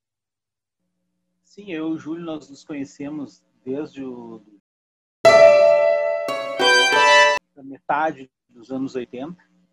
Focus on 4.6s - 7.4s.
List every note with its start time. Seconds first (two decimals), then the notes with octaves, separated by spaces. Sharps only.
5.25 A4 D5 E5
6.28 C#5
6.59 F#4 B4 G5 G6
6.92 A4 D5 A5 B5